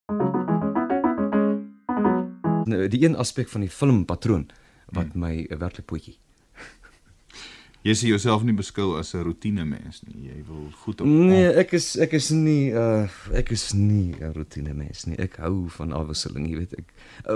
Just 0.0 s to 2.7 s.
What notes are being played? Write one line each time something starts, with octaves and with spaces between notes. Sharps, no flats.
G#3
C#3 F#3
F#3 B3
E3 G#3
G#3 C#4
B3 E4
C#4 F#4
B3 E4
G#3 C#4
G#3 C#4
B3
G#3
F#3 B3
E3 G#3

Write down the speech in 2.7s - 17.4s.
nou die een aspek van die filmpatroon wat hmm. my uh, werklik potjie. Jy sien jouself nie beskou as 'n rotine mens nie. Jy wil goed op Nee, ek is ek is nie uh ek is nie 'n rotine mens nie. Ek hou van afwisseling, jy weet ek. Uh,